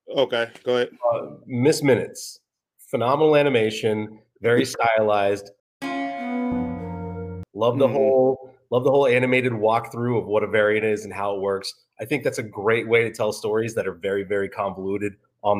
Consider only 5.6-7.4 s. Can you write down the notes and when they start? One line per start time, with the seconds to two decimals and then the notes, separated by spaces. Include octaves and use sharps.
5.82 C#4 F4
6.17 B3
6.52 F#2 F3 D4
6.79 A#4